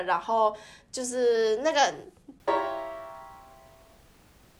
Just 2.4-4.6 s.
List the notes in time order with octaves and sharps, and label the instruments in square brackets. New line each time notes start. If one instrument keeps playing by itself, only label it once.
[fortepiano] E4 F4 G4 C#5 E5 A#5